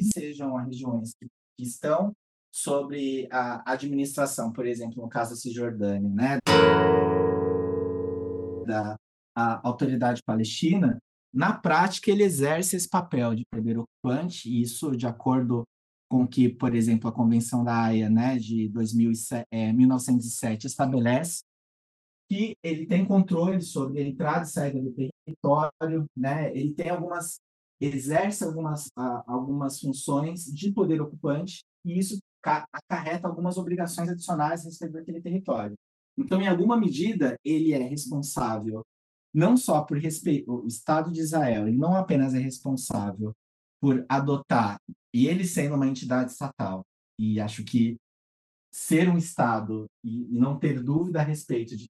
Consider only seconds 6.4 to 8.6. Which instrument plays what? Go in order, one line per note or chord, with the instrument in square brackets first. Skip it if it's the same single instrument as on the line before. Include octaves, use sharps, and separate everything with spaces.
[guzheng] F#2 A2 E3 A#4 F#5 B5